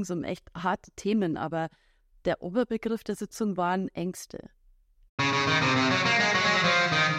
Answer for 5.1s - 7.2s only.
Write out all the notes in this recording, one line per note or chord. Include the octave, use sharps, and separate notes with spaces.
C#3
C#3
D#3
C3
C3
F#3
A#3
G#3
F#3
G#3
F#3
F3
D#3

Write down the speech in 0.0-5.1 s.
es um echt harte Themen, aber der Oberbegriff der Sitzung waren Ängste.